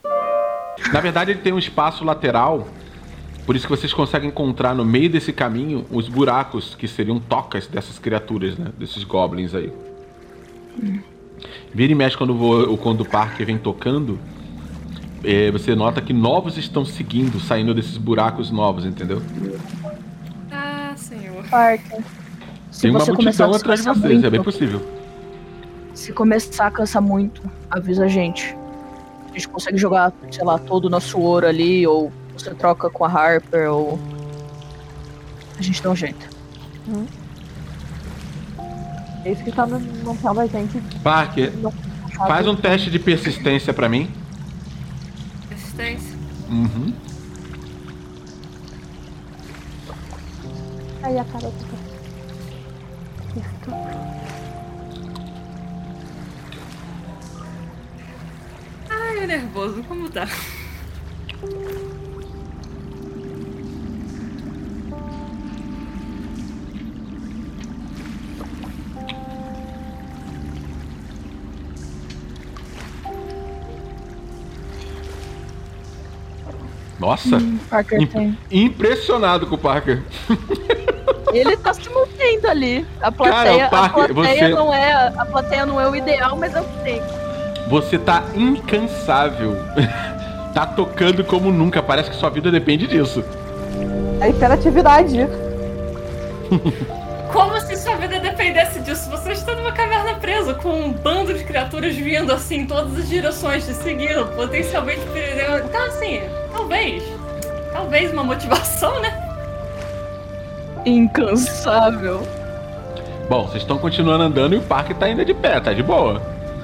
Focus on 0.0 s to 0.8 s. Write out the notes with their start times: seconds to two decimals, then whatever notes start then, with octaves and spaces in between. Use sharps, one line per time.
0.04 D5
0.10 F5
0.16 C5
0.21 D#5